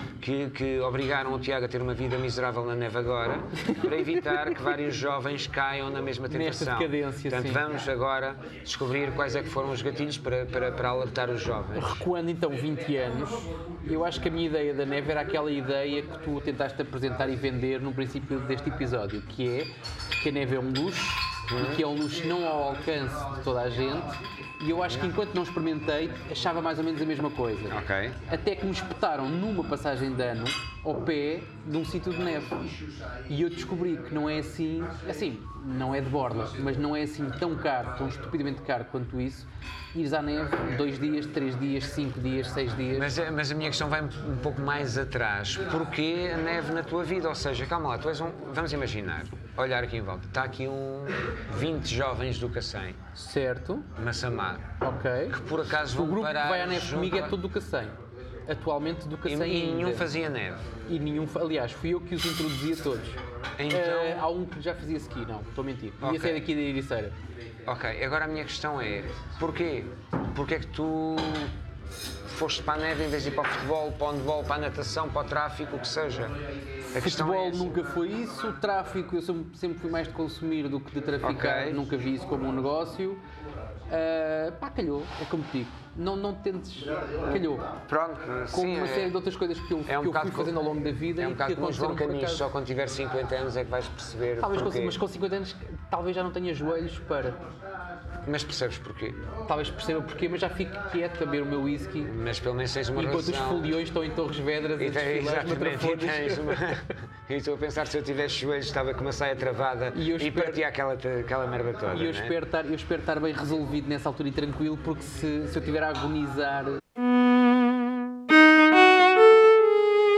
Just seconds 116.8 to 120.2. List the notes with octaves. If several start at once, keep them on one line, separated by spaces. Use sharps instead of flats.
B3
D#4
F#4
A4
G#4